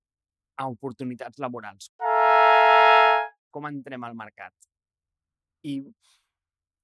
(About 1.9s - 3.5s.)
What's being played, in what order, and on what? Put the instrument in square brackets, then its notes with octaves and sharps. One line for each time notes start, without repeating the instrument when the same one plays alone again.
[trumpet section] A4 E5 F5 G#5 A#5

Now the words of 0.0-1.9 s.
a oportunitats laborals?